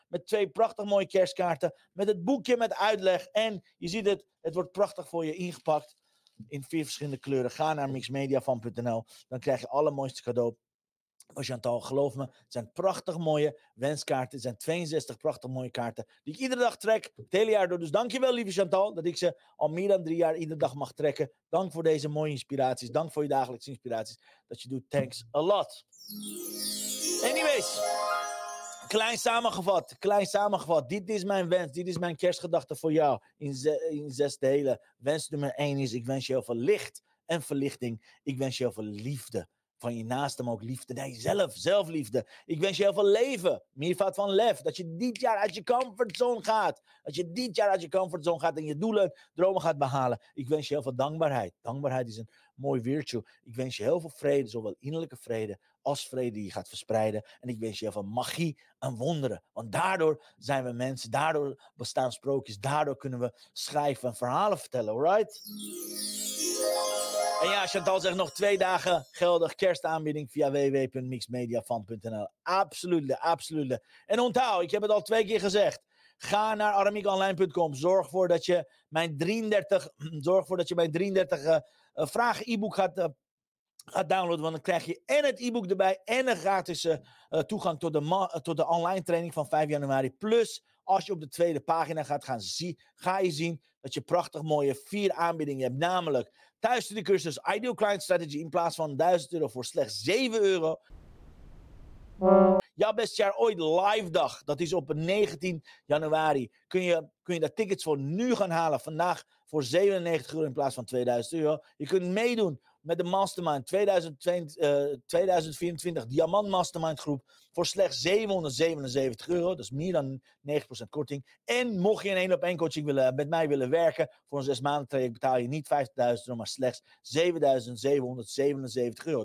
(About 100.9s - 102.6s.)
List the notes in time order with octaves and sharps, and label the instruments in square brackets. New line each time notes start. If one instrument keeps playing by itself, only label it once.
[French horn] F#3 [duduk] G3